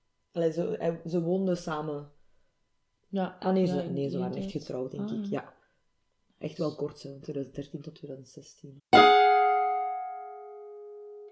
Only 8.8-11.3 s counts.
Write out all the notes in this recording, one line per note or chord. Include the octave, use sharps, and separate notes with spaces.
G#4 F5 F#5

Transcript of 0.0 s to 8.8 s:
allee, zo, hij- ze woonden samen. Ja, Ah nee, ja, ze, nee, ze waren echt getrouwd, denk Ah. ik. Ja. Echt wel kort, zo. 2013 tot 2016.